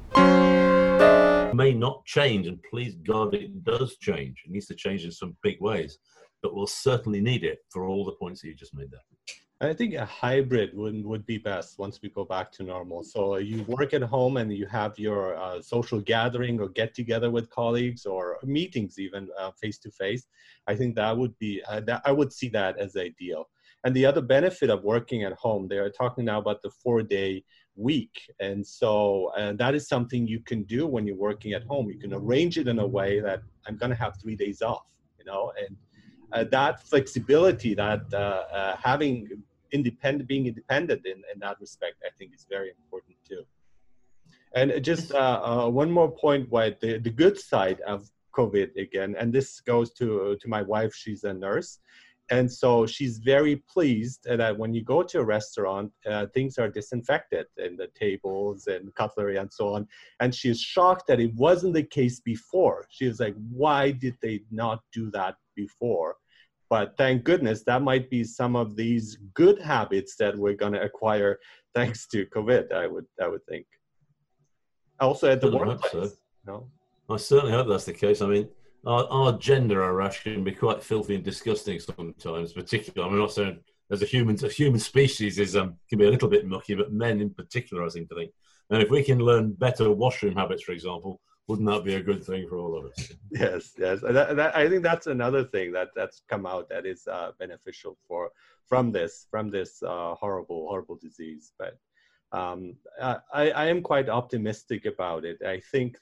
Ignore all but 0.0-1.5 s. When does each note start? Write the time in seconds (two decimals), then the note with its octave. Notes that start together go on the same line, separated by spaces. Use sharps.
0.15 F#3 C#4 C5 C6
0.99 D4 G#4 D#5 E5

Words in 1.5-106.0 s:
may not change, and please God, it does change. It needs to change in some big ways, but we'll certainly need it for all the points that you just made there. I think a hybrid would, would be best once we go back to normal. So you work at home and you have your uh, social gathering or get together with colleagues or meetings even face to face. I think that would be, uh, that, I would see that as ideal. And the other benefit of working at home, they are talking now about the four day week. And so and that is something you can do when you're working at home. You can arrange it in a way that I'm going to have three days off, you know, and uh, that flexibility, that uh, uh, having independent, being independent in, in that respect, I think is very important too. And just uh, uh, one more point, why the, the good side of COVID again, and this goes to, to my wife, she's a nurse. And so she's very pleased that when you go to a restaurant, uh, things are disinfected and the tables and cutlery and so on. And she's shocked that it wasn't the case before. She was like, why did they not do that before? But thank goodness that might be some of these good habits that we're going to acquire thanks to COVID. I would I would think. Also at the workplace. So. No? I certainly hope that's the case. I mean, our, our gender Arash can be quite filthy and disgusting sometimes, particularly. I mean, not saying as a human, a human species is um, can be a little bit mucky, but men in particular, I seem to think. And if we can learn better washroom habits, for example, Wouldn't that be a good thing for all of us? Yes, yes. That, that, I think that's another thing that that's come out that is uh, beneficial for from this from this uh, horrible horrible disease. But um, I, I am quite optimistic about it. I think